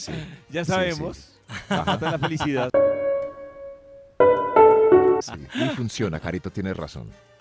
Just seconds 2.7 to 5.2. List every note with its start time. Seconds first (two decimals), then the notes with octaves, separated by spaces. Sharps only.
2.74 C#5
4.20 B4
4.56 A4
4.92 F#4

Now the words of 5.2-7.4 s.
sí. Y funciona, Carito, tienes razón.